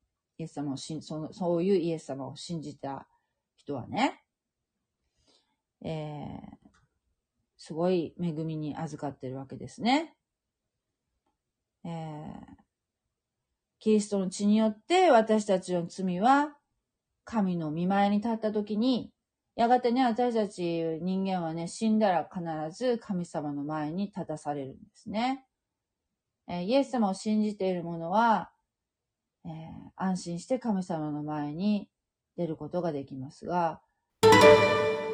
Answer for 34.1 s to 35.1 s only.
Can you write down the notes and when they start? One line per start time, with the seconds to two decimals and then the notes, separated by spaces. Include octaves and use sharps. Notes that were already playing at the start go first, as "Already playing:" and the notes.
34.23 A4
34.32 B4
34.41 D5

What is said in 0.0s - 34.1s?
イエス様を信その、そういうイエス様を信じた人はね、えーすごい恵みに預かってるわけですね。えーキリストの血によって私たちの罪は神の見前に立った時に、やがてね、私たち人間はね、死んだら必ず神様の前に立たされるんですね。えーイエス様を信じている者は、えー安心して神様の前に出ることができますが、